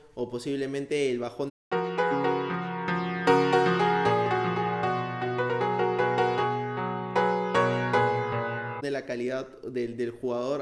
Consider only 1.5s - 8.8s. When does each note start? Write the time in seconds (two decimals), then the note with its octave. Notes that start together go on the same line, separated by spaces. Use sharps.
1.72 F3 F#4 A#4
1.98 G#4 B4
2.11 C#3
2.24 F#4 A#4
2.50 F3
2.88 F3
3.27 C#3 F#4 A#4
3.53 F#4 A#4
3.66 F3
3.79 G#4
4.05 A#2 G#4
4.26 G#4
4.31 F#4
4.44 F3
4.56 G#4
4.83 B2 F#4
5.21 B2 F#4
5.38 B4
5.50 A#4
5.60 F#3 G#4
5.79 F#4 A#4
5.99 B2 G#4 B4
6.18 F#4 A#4
6.38 B2 G#4
6.77 F#3
7.15 F#3 G#4 B4
7.55 B2 A#4 C#5
7.93 A#2 G#4 B4
8.32 A#2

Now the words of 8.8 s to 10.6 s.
de la calidad del, del jugador